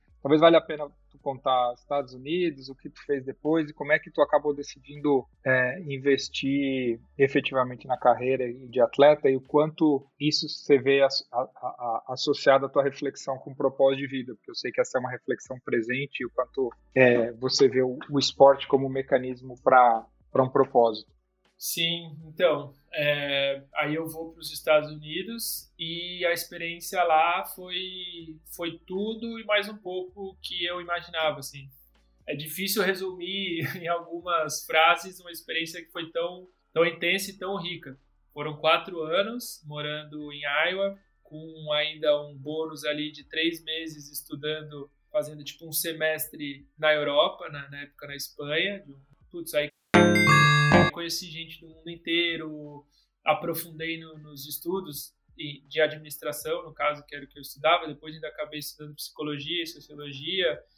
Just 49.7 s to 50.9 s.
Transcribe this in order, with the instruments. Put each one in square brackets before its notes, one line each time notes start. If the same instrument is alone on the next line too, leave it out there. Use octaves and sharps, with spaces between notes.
[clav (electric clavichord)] G#2 F3 [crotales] G6
[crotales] C7
[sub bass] D3 [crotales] C#6 D6 G#6
[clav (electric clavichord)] G1 F3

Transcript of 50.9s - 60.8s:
conheci gente do mundo inteiro, aprofundei no, nos estudos de administração, no caso, que era o que eu estudava, depois ainda acabei estudando psicologia e sociologia,